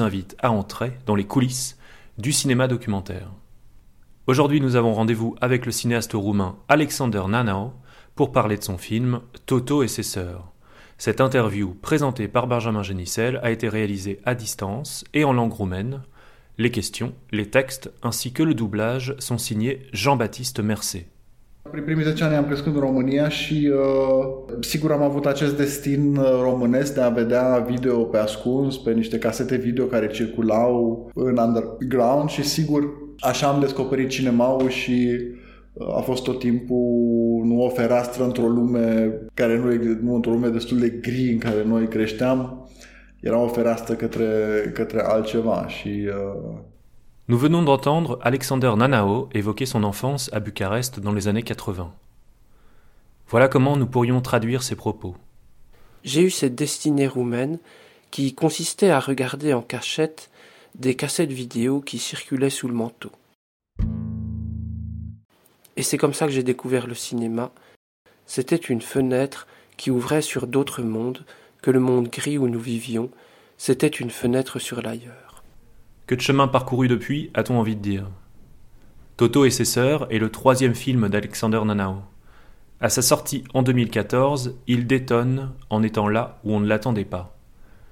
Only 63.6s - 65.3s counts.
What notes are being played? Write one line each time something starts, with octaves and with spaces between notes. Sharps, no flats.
E2 A2